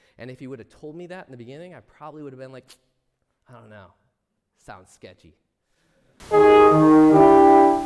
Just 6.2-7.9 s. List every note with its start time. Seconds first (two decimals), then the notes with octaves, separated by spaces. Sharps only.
6.32 D#2 D#3 G#4 D#5
6.72 D#3
7.12 D4 E4 G4